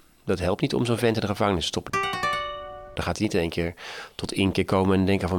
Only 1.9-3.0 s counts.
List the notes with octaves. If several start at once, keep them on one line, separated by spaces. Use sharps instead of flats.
G4
F#5
F#4
D5
F#5